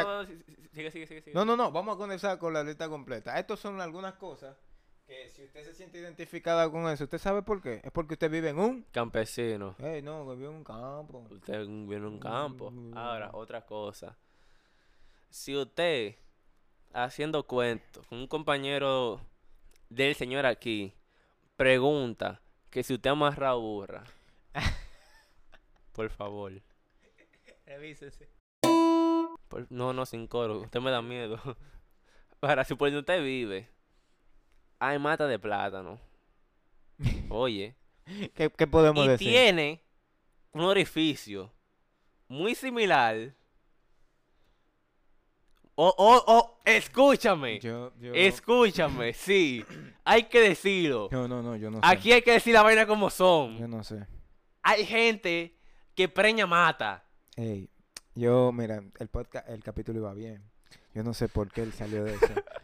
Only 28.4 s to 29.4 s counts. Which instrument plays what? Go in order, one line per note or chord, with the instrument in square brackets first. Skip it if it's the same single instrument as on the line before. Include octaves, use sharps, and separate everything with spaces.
[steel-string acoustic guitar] E4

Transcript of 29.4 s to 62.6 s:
por- no, no, sin coro. Usted me da miedo. Para, si por donde usted vive, hay mata de plátano. Oye. ¿Qué, qué podemos Y decir? tiene un orificio muy similar. Oh, oh, oh, escúchame. Yo, yo... Escúchame, sí. Hay que decirlo. No, no, no, yo no sé. Aquí hay que decir la vaina como Yo son. no sé. Hay gente que preña mata. Ey, yo, mira, el podcast, el capítulo iba bien. Yo no sé por qué él salió de eso.